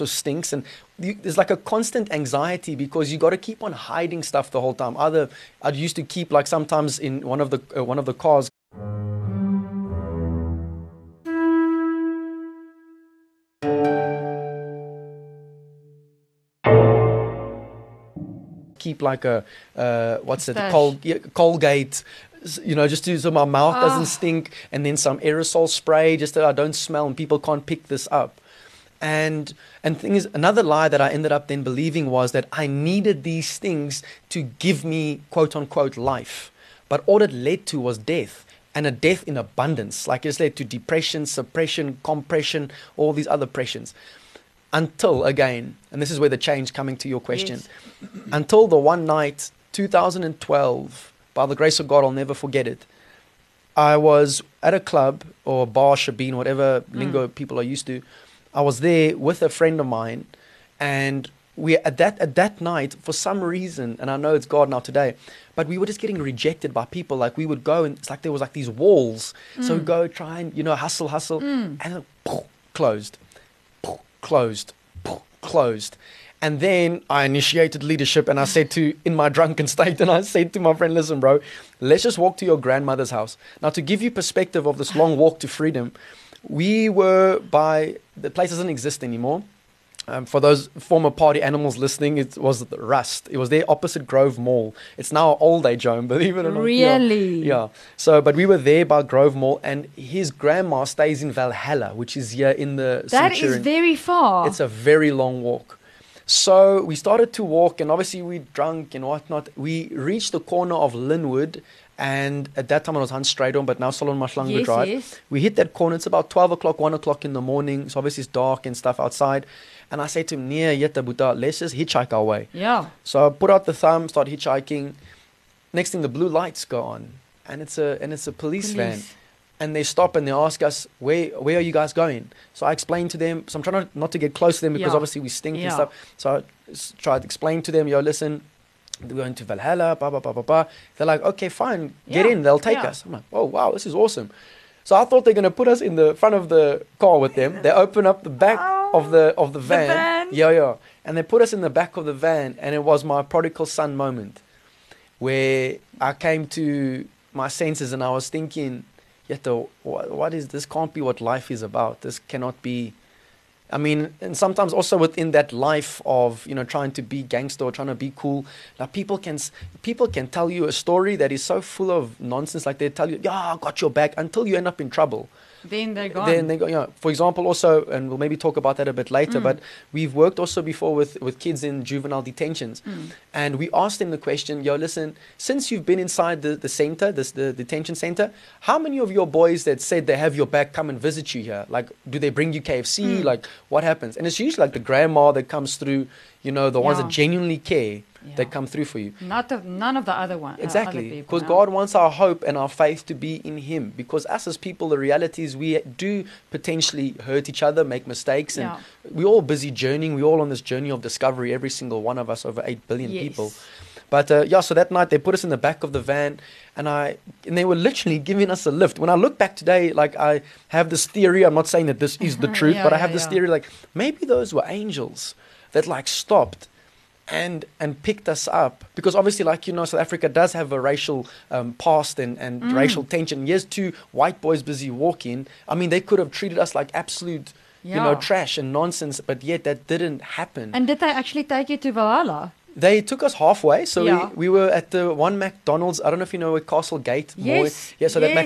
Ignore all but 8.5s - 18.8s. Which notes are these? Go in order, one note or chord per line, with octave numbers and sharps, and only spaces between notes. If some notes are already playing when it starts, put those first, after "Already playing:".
G#2
G3
E2
E4
D3
G5
A1 A#2 D#5 F5 F#5 A5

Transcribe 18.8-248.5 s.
keep like a uh, what's it. Col- yeah, Colgate. You know, just to, so my mouth doesn't Ah. stink, and then some aerosol spray just that I don't smell, and people can't pick this up. And and thing is, another lie that I ended up then believing was that I needed these things to give me quote unquote life, but all it led to was death, and a death in abundance. Like it's led to depression, suppression, compression, all these other pressions. Until again, and this is where the change coming to your question. Yes. Until the one night, 2012, by the grace of God, I'll never forget it. I was at a club or a bar, shebeen, whatever mm. lingo people are used to. I was there with a friend of mine, and we at that at that night for some reason, and I know it's God now today, but we were just getting rejected by people. Like we would go and it's like there was like these walls, so mm. go try and you know hustle, hustle, mm. and then closed, closed, closed. And then I initiated leadership and I said to, in my drunken state, and I said to my friend, listen, bro, let's just walk to your grandmother's house. Now, to give you perspective of this long walk to freedom, we were by, the place doesn't exist anymore. Um, for those former party animals listening, it was the Rust. It was there opposite Grove Mall. It's now old age home, believe it or not. Really? Yeah. So, but we were there by Grove Mall, and his grandma stays in Valhalla, which is here in the That is Centurion. very far. It's a very long walk. So we started to walk, and obviously we drunk and whatnot. We reached the corner of Lynnwood, and at that time it was Hans Strijdom, but now Solomon Mahlangu yes, Drive. yes. We hit that corner. It's about 12 o'clock, 1 o'clock in the morning. So obviously it's dark and stuff outside. And I say to him, Nia, yeta buta, let's just hitchhike our way. Yeah. So I put out the thumb, start hitchhiking. Next thing, the blue lights go on, and it's a and it's a police, van. And they stop and they ask us, where where are you guys going? So I explained to them. So I'm trying not, not to get close to them because Yeah. obviously we stink and stuff. So I tried to explain to them, yo, listen, we're going to Valhalla, blah blah blah blah blah. They're like, okay, fine, get Yeah, in. They'll take yeah. us. I'm like, oh wow, this is awesome. So I thought they're gonna put us in the front of the car with them. They open up the back oh, of the of the The van. van. Yeah, yeah. And they put us in the back of the van, and it was my prodigal son moment, where I came to my senses, and I was thinking, Yeto, uh, what, what is this? Can't be what life is about. This cannot be. I mean, and sometimes also within that life of you know trying to be gangster or trying to be cool, like people can people can tell you a story that is so full of nonsense. Like they tell you, "Yeah, I got your back," until you end up in trouble. Then they're gone. Then they go, you know, for example, also, and we'll maybe talk about that a bit later, Mm. but we've worked also before with, with kids in juvenile detentions. Mm. And we asked them the question, yo, listen, since you've been inside the, the center, this, the detention center, how many of your boys that said they have your back come and visit you here? Like, do they bring you KFC? Mm. Like, what happens? And it's usually like the grandma that comes through, you know, the ones Yeah. that genuinely care Yeah. that come through for you. Not of, none of the other one. uh, Exactly. Because no. God wants our hope and our faith to be in Him. Because us as people, the reality is we do potentially hurt each other, make mistakes, and Yeah. we're all busy journeying. We're all on this journey of discovery, every single one of us, over 8 billion Yes. people. But uh, yeah, so that night they put us in the back of the van, and I and they were literally giving us a lift. When I look back today, like I have this theory. I'm not saying that this is the truth, Yeah, but I have this theory like maybe those were angels that like stopped and and picked us up. Because obviously like you know south africa does have a racial um, past and, and Mm. racial tension. Here's two white boys busy walking. I mean they could have treated us like absolute you know trash and nonsense but yet that didn't happen. And did they actually take you to Valhalla? They took us halfway so Yeah. we, we were at the one mcdonald's i don't know if you know where castle gate. Yes, yeah so that yes.